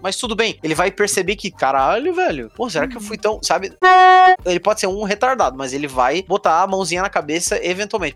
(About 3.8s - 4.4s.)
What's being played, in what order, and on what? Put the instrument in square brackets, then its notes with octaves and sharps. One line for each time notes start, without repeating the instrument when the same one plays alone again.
[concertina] F#4